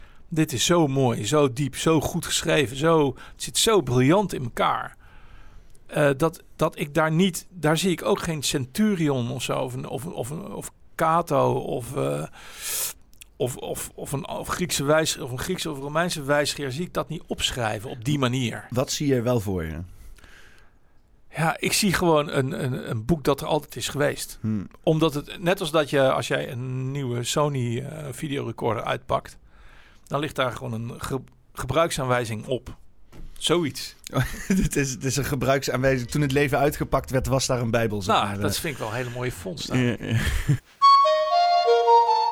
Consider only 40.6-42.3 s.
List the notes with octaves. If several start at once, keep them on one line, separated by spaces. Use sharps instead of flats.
C#6
D#5
F5
A#4
A#5
A5